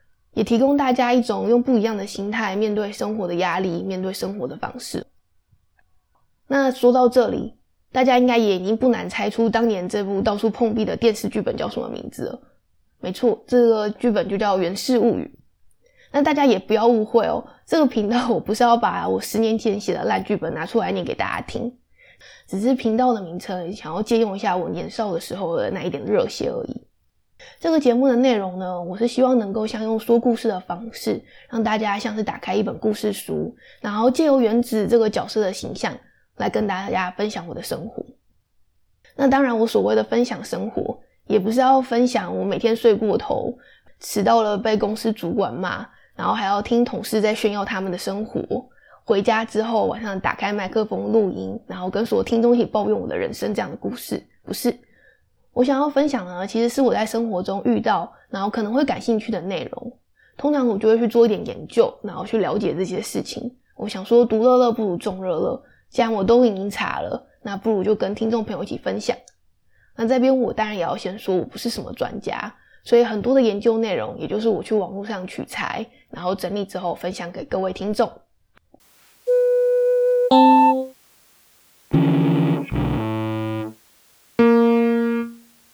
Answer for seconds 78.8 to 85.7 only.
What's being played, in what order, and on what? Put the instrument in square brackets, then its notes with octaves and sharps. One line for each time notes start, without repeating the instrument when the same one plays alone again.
[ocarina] B4
[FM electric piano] C4 [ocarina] A5
[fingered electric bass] D3 E3 F3 C#4
B1 D3
A2
[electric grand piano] A#3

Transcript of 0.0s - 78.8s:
也提供大家一种用不一样的心态面对生活的压力、面对生活的方式。那说到这里，大家应该也已经不难猜出当年这部到处碰壁的电视剧本叫什么名字了。没错，这个剧本就叫《源氏物语》。那大家也不要误会哦，这个频道我不是要把我十年前写的烂剧本拿出来念给大家听，只是频道的名称想要借用一下我年少的时候的那一点热血而已。这个节目的内容呢，我是希望能够像用说故事的方式，让大家像是打开一本故事书，然后借由原子这个角色的形象来跟大家分享我的生活。那当然，我所谓的分享生活，也不是要分享我每天睡过头、迟到了被公司主管骂，然后还要听同事在炫耀他们的生活，回家之后晚上打开麦克风录音，然后跟所有听众一起抱怨我的人生这样的故事，不是。我想要分享呢，其实是我在生活中遇到，然后可能会感兴趣的内容。通常我就会去做一点研究，然后去了解这些事情。我想说，独乐乐不如众乐乐，既然我都已经查了，那不如就跟听众朋友一起分享。那这边我当然也要先说，我不是什么专家，所以很多的研究内容，也就是我去网络上取材，然后整理之后分享给各位听众。